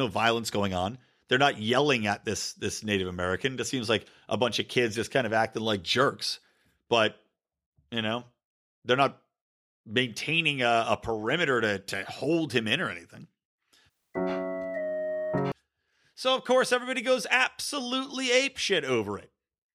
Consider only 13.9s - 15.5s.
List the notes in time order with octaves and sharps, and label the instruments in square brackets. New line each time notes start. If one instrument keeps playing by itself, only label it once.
[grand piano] F#3 C#4 F#4 [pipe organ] E5
[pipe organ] D#5
[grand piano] C#3 F#3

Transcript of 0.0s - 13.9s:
no violence going on. They're not yelling at this this Native American. It seems like a bunch of kids just kind of acting like jerks. But you know, they're not maintaining a, a perimeter to to hold him in or anything.